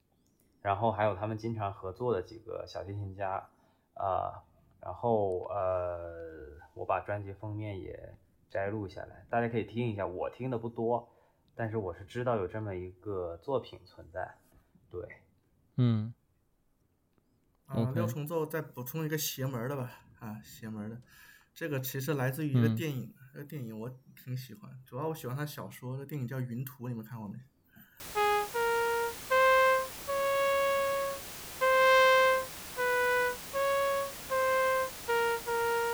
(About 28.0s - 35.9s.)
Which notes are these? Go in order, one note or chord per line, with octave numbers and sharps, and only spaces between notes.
G#4
A#4
C5
C#5
C5
B4
C#5
C5
A#4
A#4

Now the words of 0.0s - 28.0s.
然后还有他们经常合作的几个小提琴家，啊、然后呃，我把专辑封面也摘录下来，大家可以听一下。我听的不多，但是我是知道有这么一个作品存在。对，嗯啊，六重奏再补充一个邪门的吧，啊，邪门的，这个其实来自于一个嗯。电影，这个电影我挺喜欢，主要我喜欢他小说，这电影叫《云图》，你们看过没？